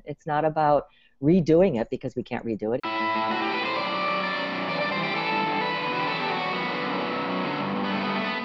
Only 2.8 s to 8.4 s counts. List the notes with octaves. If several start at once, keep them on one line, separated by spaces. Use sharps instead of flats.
A2 E4
A2
A2
A2 F#4
A2 G4
B4
A2 C5
F#2 D5
F#3
F#3
F#2 D5
F#2
F#3
E3 D5
G2 D5
C5
E3 G4
E3 A4
G2
G2
E2 B4
D3
E2 F#4
G4
F#3 A4
E2 G4
F#4
E2
F#2 B3
D3
F#2
F#3
F#2
F#3
D3
G2
G2
B3
G2 A3
G2 B3
A3
B3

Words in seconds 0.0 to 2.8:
It's not about redoing it because we can't redo it.